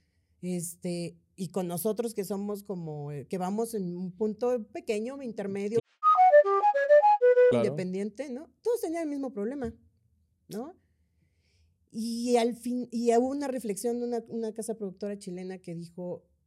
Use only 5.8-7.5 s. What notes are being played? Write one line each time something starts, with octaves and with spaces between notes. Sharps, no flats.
D#6
F#5
D5
G4
G#5
C#5
D5
G#5
B4
B4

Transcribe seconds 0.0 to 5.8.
Este, y con nosotros que somos como, eh, que vamos en un punto pequeño, intermedio,